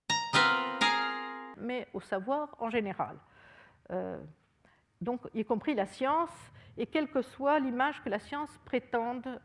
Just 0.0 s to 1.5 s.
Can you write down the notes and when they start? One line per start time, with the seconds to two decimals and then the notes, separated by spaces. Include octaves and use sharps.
0.10 A#5
0.33 B3 C4 F4 A#4 B4
0.81 G#4 A#4 F5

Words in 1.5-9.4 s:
mais au savoir en général. Euh, donc, y compris la science, et quelle que soit l'image que la science prétende